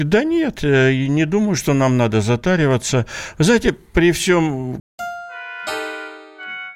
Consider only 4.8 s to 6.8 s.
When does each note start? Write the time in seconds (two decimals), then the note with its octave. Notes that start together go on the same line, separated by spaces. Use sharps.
4.99 F5
5.30 F4 A#4 B4
5.67 D#4 G4 A4
6.38 C#4 F#5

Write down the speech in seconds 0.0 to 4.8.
Да нет, э, не думаю, что нам надо затариваться. Вы знаете, при всем...